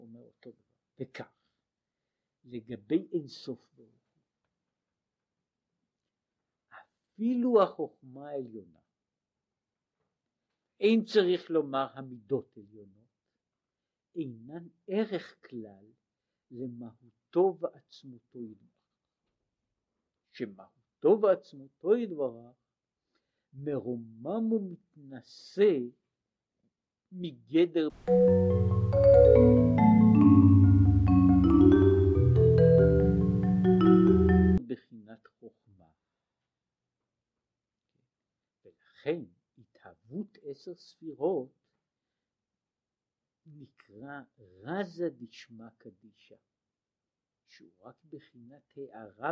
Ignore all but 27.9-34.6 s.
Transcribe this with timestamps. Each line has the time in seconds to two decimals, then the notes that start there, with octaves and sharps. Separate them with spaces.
28.08 F#3 B4
28.28 F#2
28.50 A2
28.71 A2
28.93 D2 C#5
29.04 C#5
29.14 D2 B4
29.25 A4
29.36 A2 B3
29.57 E3
29.78 F#3 A3
30.01 A2
30.15 D4
30.21 G2 C#4
30.42 G2
30.65 D2
30.86 D2
31.07 F#3 C#4
31.29 D2
31.44 E4
31.50 F#2 D4
31.61 F#4
31.72 F#2 G4
31.82 G4
31.93 E2
32.15 B2
32.36 E3 A4
32.58 E3 B4
32.78 D2 G4
33.00 F#3
33.21 A2
33.43 F#3
33.65 F#3 F#4
33.81 E4
33.86 F#3 F#4
34.07 E2 G4
34.29 F#3